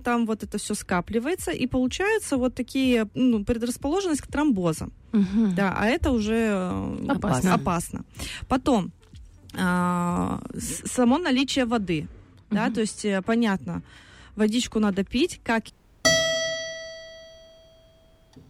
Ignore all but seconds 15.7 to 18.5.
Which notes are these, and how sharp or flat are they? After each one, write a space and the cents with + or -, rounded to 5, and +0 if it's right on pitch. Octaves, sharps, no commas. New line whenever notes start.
E5 -20